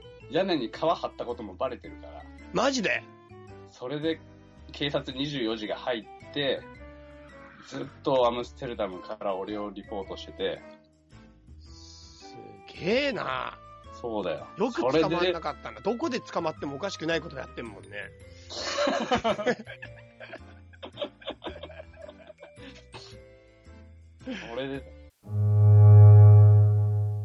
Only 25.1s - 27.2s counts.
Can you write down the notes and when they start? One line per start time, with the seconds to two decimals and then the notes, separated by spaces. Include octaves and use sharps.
25.28 G#2